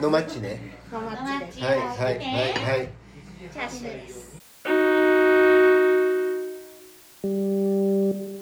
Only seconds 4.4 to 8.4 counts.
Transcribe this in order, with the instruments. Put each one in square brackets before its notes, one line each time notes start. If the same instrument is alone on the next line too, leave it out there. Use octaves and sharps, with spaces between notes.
[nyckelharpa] D#4 F#4
[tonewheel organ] G3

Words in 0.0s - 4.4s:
のマッチねのマッチ。はいはいはいはい。チャーシューです。